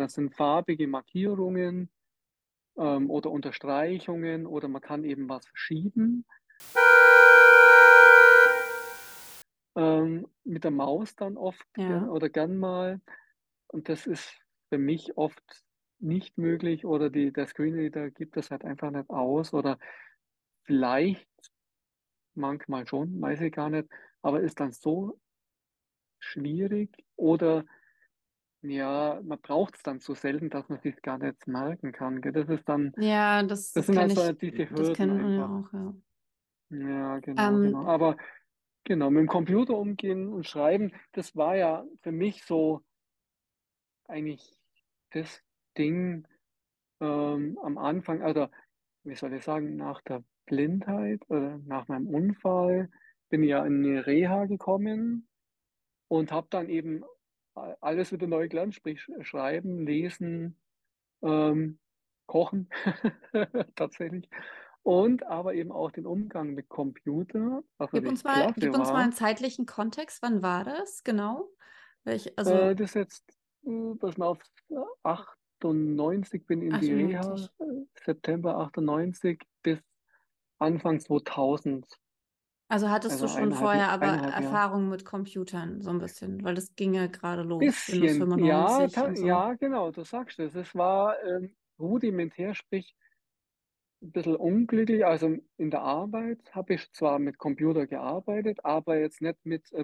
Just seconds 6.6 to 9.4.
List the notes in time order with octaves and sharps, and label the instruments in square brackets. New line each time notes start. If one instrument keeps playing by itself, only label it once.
[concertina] A#4 B4 G5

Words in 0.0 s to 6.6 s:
Das sind farbige Markierungen ähm, oder Unterstreichungen oder man kann eben was verschieben